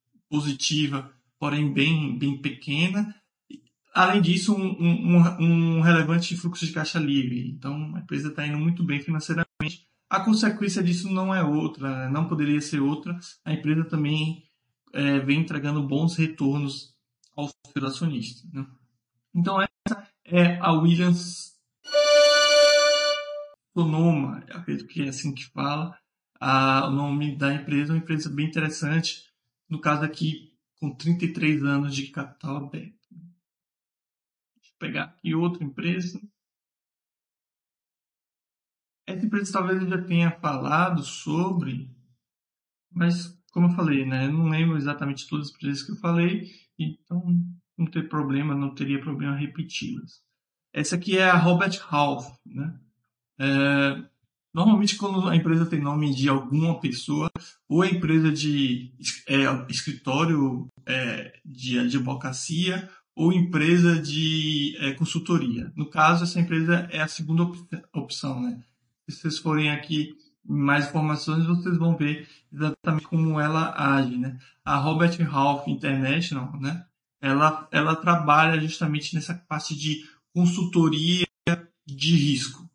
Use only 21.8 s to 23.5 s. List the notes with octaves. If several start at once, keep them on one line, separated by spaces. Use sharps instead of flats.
D5 F#6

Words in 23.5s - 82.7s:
Sonoma, acredito que é assim que fala. A, o nome da empresa é uma empresa bem interessante. No caso aqui, com 33 anos de capital aberto pegar aqui outra empresa. Essa empresa talvez eu já tenha falado sobre, mas como eu falei, né, eu não lembro exatamente todas as empresas que eu falei, então não tem problema, não teria problema repeti-las. Essa aqui é a Robert Half, né? É, normalmente quando a empresa tem nome de alguma pessoa, ou é empresa de é, escritório é, de advocacia, ou empresa de é, consultoria. No caso, essa empresa é a segunda op opção, né? Se vocês forem aqui mais informações, vocês vão ver exatamente como ela age, né? A Robert Half International, né? Ela, ela trabalha justamente nessa parte de consultoria de risco.